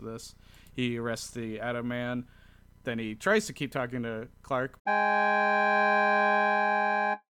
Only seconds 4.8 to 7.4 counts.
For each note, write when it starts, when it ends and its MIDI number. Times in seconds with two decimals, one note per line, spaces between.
4.87 7.13 56
4.87 7.13 79
4.87 7.13 80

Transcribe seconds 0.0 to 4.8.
of this. He arrests the Atom Man. Then he tries to keep talking to Clark,